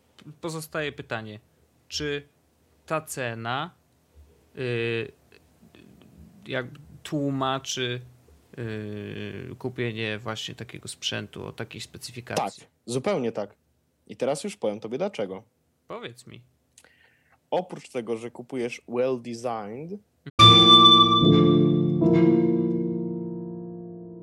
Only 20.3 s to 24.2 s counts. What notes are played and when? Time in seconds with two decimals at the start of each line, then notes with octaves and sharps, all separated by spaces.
20.39 A2 F3 A#3 D6
21.20 D3 F3 A3
22.01 F3 A#3 E4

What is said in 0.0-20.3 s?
pozostaje pytanie, czy ta cena y, jak tłumaczy y, kupienie właśnie takiego sprzętu o takiej Tak, specyfikacji? zupełnie tak. I teraz już powiem tobie dlaczego. Powiedz mi. Oprócz tego, że kupujesz well designed,